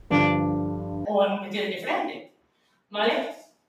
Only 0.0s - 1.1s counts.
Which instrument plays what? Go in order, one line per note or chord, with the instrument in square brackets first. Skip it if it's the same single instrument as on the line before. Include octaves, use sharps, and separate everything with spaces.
[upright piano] G2 D3 F3 [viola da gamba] D4